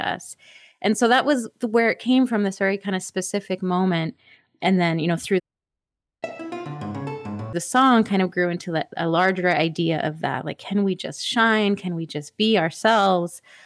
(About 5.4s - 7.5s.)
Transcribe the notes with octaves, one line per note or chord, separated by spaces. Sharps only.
E5
E4
F4
D3
G#2
C#3
A4
G#2
A2